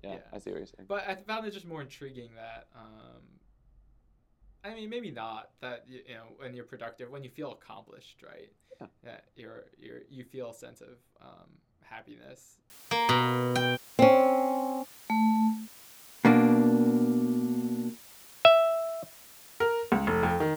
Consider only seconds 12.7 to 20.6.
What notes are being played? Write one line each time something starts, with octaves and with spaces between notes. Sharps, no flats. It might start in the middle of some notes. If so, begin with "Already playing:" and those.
A#3
B2
G5
C4 C#4
A3
B2 A#3 D4
E5
A#4
C#2
F1
F2
D#3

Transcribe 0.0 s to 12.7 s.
Yeah, yeah. I see what you're saying. But I found it just more intriguing that, um, I mean, maybe not that you, you know when you're productive, when you feel accomplished, right? Yeah. That you're you're you feel a sense of um, happiness.